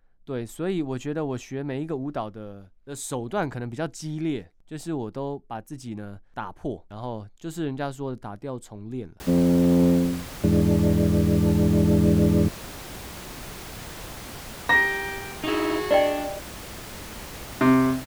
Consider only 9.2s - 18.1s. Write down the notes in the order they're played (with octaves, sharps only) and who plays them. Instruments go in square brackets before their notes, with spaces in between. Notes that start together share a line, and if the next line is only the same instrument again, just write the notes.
[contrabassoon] F2
[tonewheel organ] E2 G#2 E3 G#3 D4
[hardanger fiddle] G4 [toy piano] A#5 [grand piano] A#6
[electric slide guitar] D#4 E4 [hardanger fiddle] F#4 G#4
[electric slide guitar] D4 [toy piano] D5 D#5 G5
[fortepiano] C3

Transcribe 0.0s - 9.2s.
对，所以我觉得我学每一个舞蹈的的手段可能比较激烈，就是我都把自己呢打破，然后就是人家说的打掉重练了。